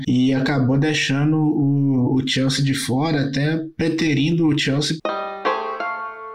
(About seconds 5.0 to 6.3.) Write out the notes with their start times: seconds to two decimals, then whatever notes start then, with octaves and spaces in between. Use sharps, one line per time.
5.05 G3 D#5
5.45 A3 G4 G#4 C5
5.80 F5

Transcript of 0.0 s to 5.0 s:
E acabou deixando o, o Chelsea de fora, até preterindo o Chelsea